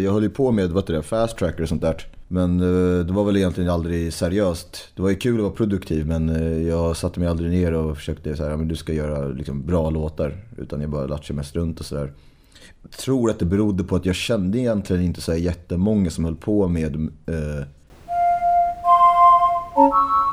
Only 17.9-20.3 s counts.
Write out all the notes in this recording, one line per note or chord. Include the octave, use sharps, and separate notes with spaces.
F5
F5 C6
C#4 C#5 A5 A#5
C#6 E6